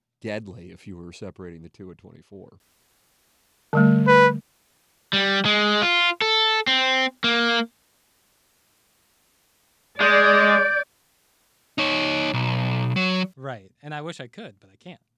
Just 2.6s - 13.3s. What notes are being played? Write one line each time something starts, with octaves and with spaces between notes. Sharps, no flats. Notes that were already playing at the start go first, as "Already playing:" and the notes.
D3 G3 A3
B4
G3
G#3
F4
A4
C4
A#3
G#3 D5 G6
D#4 C#5
B1
F#3